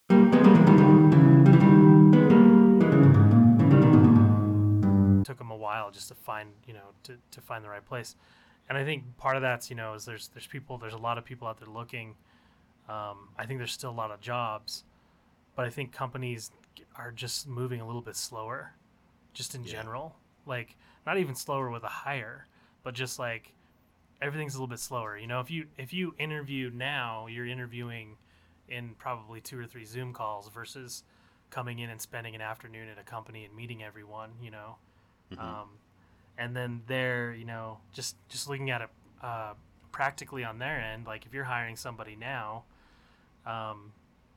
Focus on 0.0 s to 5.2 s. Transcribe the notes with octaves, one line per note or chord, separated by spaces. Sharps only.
G3 A#3
G#3 B3
G3 A#3
E3 G#3
D#3 G3
D#3 G3
C#3 E3
G3
E3
D#3 G3
G#3 B3
G3 A#3
E3 G#3
C#3 E3
G#2
G#2
A#2
C#3 E3
D#3 G3
B2 D#3
G#2 B2
A#2
G#2
G2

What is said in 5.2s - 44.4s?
took them a while just to find, you know, to, to find the right place. And I think part of that's, you know, is there's there's people, there's a lot of people out there looking. Um, I think there's still a lot of jobs, but I think companies are just moving a little bit slower, just in Yeah. general. Like not even slower with a hire, but just like everything's a little bit slower. You know, if you if you interview now, you're interviewing in probably two or three Zoom calls versus coming in and spending an afternoon at a company and meeting everyone. You know, um, and then they're you know just just looking at it uh, practically on their end. Like if you're hiring somebody now, um,